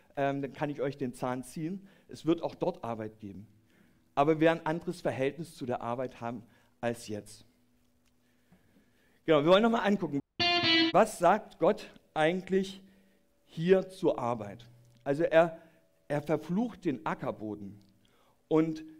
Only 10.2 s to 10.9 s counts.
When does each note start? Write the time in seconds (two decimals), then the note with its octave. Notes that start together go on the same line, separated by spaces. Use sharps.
10.40 F4
10.64 E4